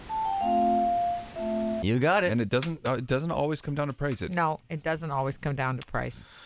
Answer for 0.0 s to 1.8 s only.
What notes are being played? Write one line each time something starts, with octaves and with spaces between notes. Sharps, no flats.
A5
G5
A3 C4 F4 F5
A3 C4 F4 E5